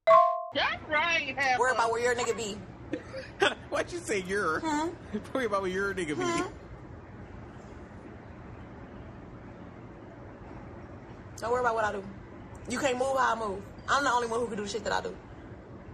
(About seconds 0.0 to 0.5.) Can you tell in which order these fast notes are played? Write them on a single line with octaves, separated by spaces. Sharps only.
E5 C#6 C6 F5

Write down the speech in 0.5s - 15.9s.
That's right. Have Worry about where your nigga be. Why'd you say your? Hmm? Worry about what your nigga be. Don't worry about what I do. You can't move how I move. I'm the only one who can do the shit that I do.